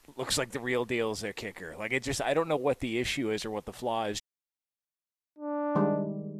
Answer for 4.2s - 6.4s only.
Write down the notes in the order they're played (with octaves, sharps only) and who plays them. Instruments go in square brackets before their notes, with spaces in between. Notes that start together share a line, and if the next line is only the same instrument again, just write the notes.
[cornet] D4
[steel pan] D#3 G3 G#3